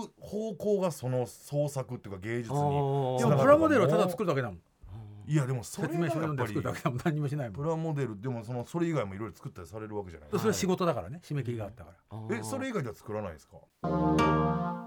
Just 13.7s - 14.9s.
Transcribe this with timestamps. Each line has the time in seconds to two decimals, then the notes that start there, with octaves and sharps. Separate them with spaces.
13.84 D#2 F3
14.19 A#3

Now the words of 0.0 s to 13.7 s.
方向がその創作っていうか芸術にでもプラモデルはただ作るだけだもんいやでもそれが説明書読んでやっぱり作るだけだもん何にもしないもん。プラモデルでもそのそれ以外もいろいろ作ったりされるわけじゃない。ですかそれは仕事だからね。締め切りがあったから。えそれ以外では作らないですか？